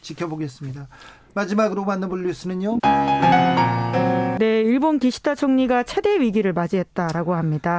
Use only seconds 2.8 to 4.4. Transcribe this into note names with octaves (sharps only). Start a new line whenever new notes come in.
C#2 G#5
G#5
C3 F3 G#5
F#5
A#2 A#5
F#3 C4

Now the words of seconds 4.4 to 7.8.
네, 일본 기시다 총리가 최대 위기를 맞이했다라고 합니다.